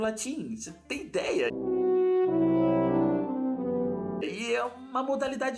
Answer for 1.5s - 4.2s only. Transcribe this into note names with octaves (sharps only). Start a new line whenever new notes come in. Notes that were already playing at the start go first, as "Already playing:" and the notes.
Already playing: C2 B2 G3
F#4
C2 C3 F#3 E4
D4
C4
G1 F#2 E3 G3 B3
A3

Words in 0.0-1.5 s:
latim. Você tem ideia?